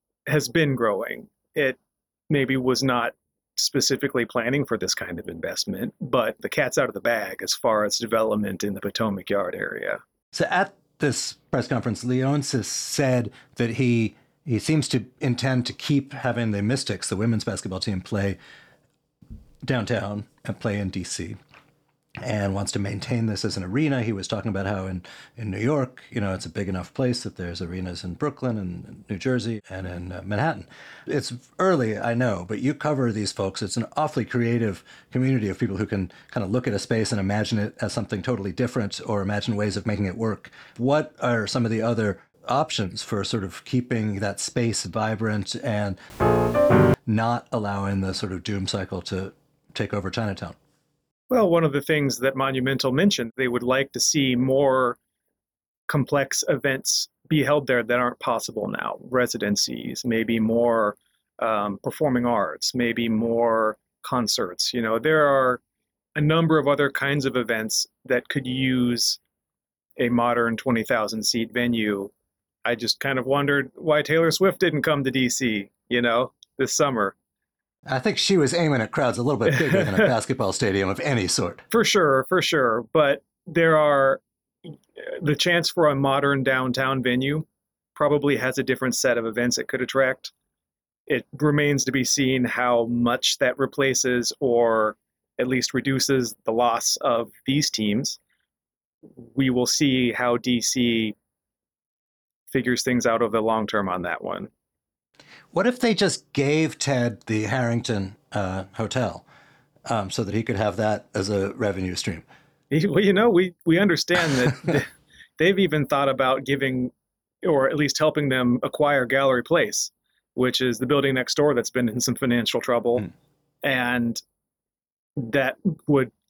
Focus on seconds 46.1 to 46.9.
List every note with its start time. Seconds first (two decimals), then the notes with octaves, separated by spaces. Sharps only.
46.20 A#1 F3 G#4 A4
46.54 C4 D4 D5
46.69 G2 B2 D3 D#3 F#3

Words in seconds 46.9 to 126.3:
not allowing the sort of doom cycle to take over Chinatown? Well, one of the things that Monumental mentioned, they would like to see more complex events be held there that aren't possible now. Residencies, maybe more um, performing arts, maybe more concerts. You know, there are a number of other kinds of events that could use a modern 20,000 seat venue. I just kind of wondered why Taylor Swift didn't come to DC, you know, this summer. I think she was aiming at crowds a little bit bigger than a basketball stadium of any sort. For sure, for sure. But there are the chance for a modern downtown venue probably has a different set of events it could attract. It remains to be seen how much that replaces or at least reduces the loss of these teams. We will see how DC figures things out over the long term on that one. What if they just gave Ted the Harrington uh, Hotel um, so that he could have that as a revenue stream? Well, you know, we, we understand that they've even thought about giving, or at least helping them acquire Gallery Place, which is the building next door that's been in some financial trouble. Mm. And that would